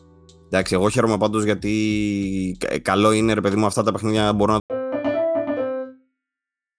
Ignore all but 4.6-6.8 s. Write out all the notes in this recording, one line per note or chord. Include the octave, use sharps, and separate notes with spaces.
C4
D4
D4
E4
D4
D4
C4